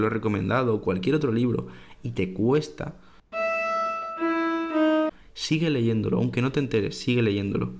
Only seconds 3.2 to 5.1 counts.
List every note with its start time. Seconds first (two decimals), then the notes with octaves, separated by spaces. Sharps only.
3.34 E5
4.18 E4
4.72 D#4